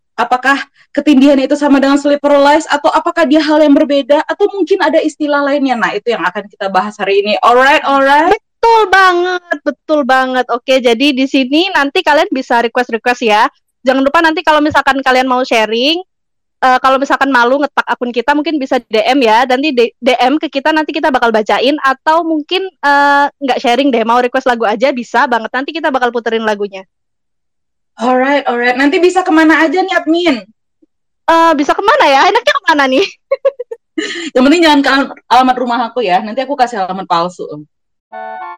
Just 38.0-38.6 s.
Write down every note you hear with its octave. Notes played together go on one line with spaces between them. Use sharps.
A3 F#5 A5
F4 A5 C#6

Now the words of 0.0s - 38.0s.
apakah ketindihan itu sama dengan sleep paralysis atau apakah dia hal yang berbeda atau mungkin ada istilah lainnya. Nah, itu yang akan kita bahas hari ini. Alright, alright. Betul banget, betul banget. Oke, jadi di sini nanti kalian bisa request-request ya. Jangan lupa nanti kalau misalkan kalian mau sharing, eh, kalau misalkan malu ngetak akun kita mungkin bisa DM ya. Nanti DM ke kita nanti kita bakal bacain atau mungkin eh, nggak sharing deh, mau request lagu aja bisa banget. Nanti kita bakal puterin lagunya. Alright, alright. Nanti bisa ke mana aja nih admin? Eh, bisa ke mana ya? Enaknya ke mana nih? Yang penting jangan ke al- alamat rumah aku ya. Nanti aku kasih alamat palsu.